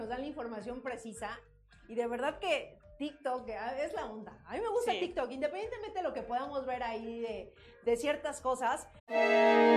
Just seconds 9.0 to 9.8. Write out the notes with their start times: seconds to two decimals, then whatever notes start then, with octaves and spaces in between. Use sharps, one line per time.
9.13 A#3 D#4 G#4 E5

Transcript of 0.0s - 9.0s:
nos dan la información precisa. Y de verdad que TikTok es la onda. A mí me gusta TikTok, independientemente de lo que podamos ver ahí de, de ciertas cosas.